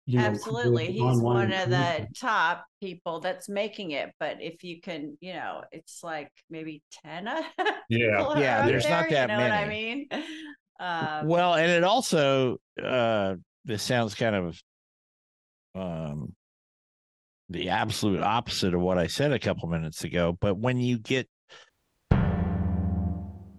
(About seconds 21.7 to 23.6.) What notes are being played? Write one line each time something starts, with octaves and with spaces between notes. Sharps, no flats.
E2 G2 F3 G3